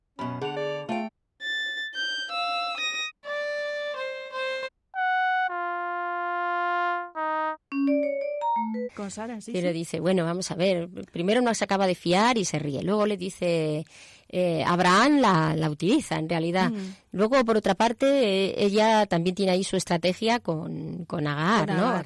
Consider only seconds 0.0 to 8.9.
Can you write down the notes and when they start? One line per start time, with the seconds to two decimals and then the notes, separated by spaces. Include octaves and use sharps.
0.19 F#2 B2 C#4 B5
0.41 D3 G#4 F#5 F7
0.56 D5
0.89 A3 F4 G5
1.42 A6
1.95 G6
2.31 F5 E6
2.77 D#6 A#6
3.26 D5
3.96 C5
4.32 C5
4.96 F#5
5.50 F4
7.16 D#4
7.72 C#4
7.87 D5
8.03 C#5
8.21 D5
8.41 A#5
8.56 A3
8.74 B4